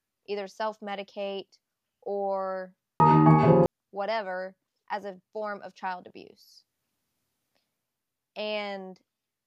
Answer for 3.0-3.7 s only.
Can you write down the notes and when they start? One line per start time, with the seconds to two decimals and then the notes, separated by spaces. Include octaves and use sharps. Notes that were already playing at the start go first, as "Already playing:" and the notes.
Already playing: D#2 A#5 D#6
3.10 D#3
3.26 D#2 G#5 C#6
3.43 C#3 F3